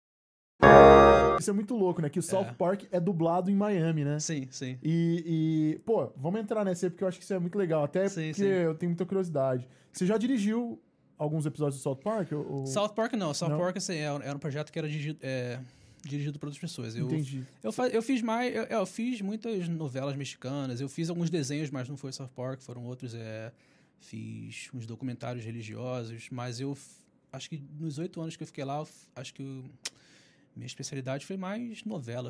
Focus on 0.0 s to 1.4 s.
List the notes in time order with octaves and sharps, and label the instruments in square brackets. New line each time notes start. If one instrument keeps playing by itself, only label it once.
[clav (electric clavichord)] C#2 C#5 [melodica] G4 F5 D#6 [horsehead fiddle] A#4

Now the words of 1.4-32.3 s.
isso é muito louco, né? Que o South Park é dublado em Miami, né? Sim, sim. E, e, pô, vamos entrar nessa aí porque eu acho que isso é muito legal. Até Sim, porque sim. eu tenho muita curiosidade. Você já dirigiu alguns episódios do South Park? Ou- ou- South Park não. South Não? Park assim, era era um projeto que era dirigido, é, dirigido por outras pessoas. Eu, Entendi. Eu, fa- eu fiz mais. Eu, eu fiz muitas novelas mexicanas, eu fiz alguns desenhos, mas não foi South Park, foram outros. É, fiz uns documentários religiosos, mas eu acho que nos oito anos que eu fiquei lá, acho que eu- minha especialidade foi mais novela.